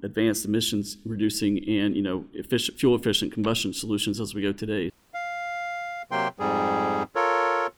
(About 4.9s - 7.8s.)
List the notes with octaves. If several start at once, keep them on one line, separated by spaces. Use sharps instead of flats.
F5
C3 F#3 A#3 G5 C6
F2 G#2 G3 G#4
F4 A4 A#4 C#5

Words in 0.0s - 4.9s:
advanced emissions reducing and you know efficient, fuel efficient combustion solutions as we go today.